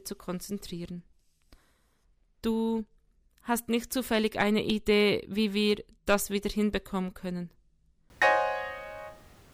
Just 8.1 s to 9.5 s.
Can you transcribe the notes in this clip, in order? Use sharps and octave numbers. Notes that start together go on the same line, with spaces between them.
C5 C#5 D#5 F#5 G#5 A#6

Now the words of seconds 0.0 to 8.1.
zu konzentrieren. Du hast nicht zufällig eine Idee, wie wir das wieder hinbekommen können.